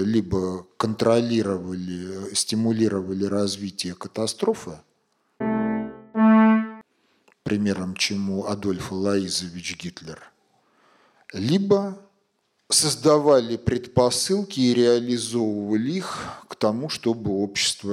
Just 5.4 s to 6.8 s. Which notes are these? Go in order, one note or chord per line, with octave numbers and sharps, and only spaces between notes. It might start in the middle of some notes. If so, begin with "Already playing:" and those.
Already playing: C2 C3 G3 A3
A3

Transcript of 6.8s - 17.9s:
примером чему Адольф Лаизович Гитлер, либо создавали предпосылки и реализовывали их к тому, чтобы общество